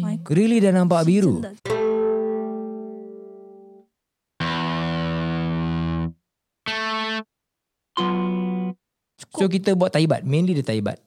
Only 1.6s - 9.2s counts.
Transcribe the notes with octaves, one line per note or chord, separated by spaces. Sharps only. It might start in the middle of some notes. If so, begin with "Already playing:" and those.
G3 A3
E2
A3
F#3 B3 F4 C6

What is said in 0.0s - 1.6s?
Really dah nampak biru.